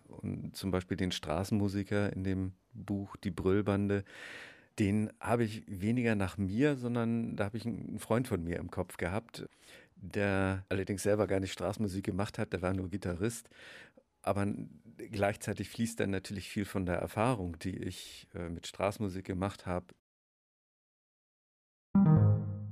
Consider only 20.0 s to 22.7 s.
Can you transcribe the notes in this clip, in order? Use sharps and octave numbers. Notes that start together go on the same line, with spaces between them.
G3
D#3
G#2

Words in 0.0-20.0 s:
Und zum Beispiel den Straßenmusiker in dem Buch Die Brüllbande, den habe ich weniger nach mir, sondern da habe ich einen Freund von mir im Kopf gehabt, der allerdings selber gar nicht Straßenmusik gemacht hat, der war nur Gitarrist. Aber gleichzeitig fließt dann natürlich viel von der Erfahrung, die ich äh, mit Straßenmusik gemacht habe,